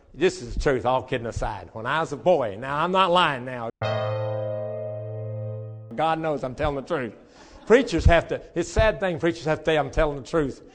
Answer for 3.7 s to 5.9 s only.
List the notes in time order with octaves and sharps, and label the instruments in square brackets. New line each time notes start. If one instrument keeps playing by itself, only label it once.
[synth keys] A2 C5 D#5